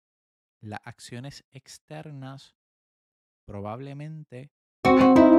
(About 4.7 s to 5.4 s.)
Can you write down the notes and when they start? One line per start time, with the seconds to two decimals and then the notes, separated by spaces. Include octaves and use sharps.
4.85 C4 F#4
5.00 C4 F#4
5.16 D#4 E4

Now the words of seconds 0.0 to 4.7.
Las acciones externas probablemente